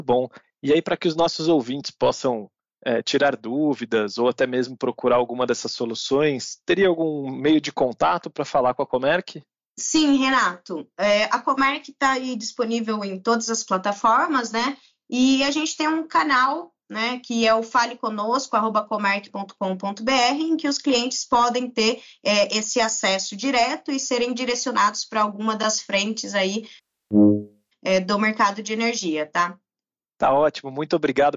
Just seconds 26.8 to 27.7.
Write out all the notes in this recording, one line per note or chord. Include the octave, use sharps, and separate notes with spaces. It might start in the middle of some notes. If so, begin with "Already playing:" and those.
G#2